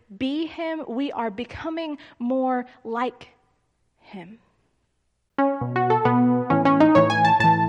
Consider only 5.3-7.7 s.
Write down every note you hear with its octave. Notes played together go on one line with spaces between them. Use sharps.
C#4
B2
F#4
A4
B2 B3
A2 E3 C#4
C#4
D#4
A2 E3 C#5
G#5
A5
A2 E3 A5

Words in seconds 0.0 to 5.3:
be him, we are becoming more like him.